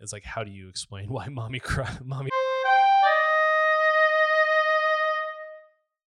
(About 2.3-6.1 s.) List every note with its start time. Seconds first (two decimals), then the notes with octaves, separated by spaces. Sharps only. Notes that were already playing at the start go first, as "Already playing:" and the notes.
Already playing: C5
2.65 G5
3.03 D5
3.06 D#5